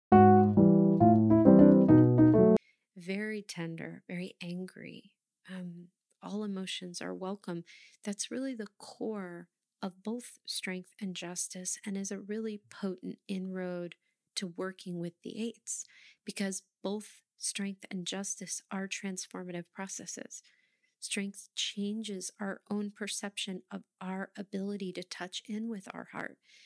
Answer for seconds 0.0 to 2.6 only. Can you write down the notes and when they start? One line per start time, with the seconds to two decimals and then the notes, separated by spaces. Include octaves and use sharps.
0.12 G#2 F#4
0.57 E3 G3
1.00 A2 F4
1.30 E4
1.45 E3 G3 C4
1.59 D4
1.88 B2 D#4
2.18 D#4
2.34 F#3 A3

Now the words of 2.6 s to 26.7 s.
very tender, very angry. Um, all emotions are welcome. That's really the core of both strength and justice, and is a really potent inroad to working with the eights because both strength and justice are transformative processes. Strength changes our own perception of our ability to touch in with our heart,